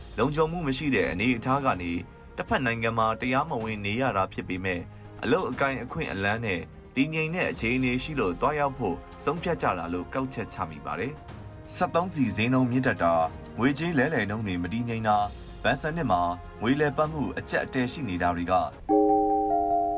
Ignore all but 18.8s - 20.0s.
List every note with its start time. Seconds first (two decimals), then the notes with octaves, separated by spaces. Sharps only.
18.89 D#4 G#4 C#5 G5
19.09 G5
19.30 G5
19.50 F5
19.71 F5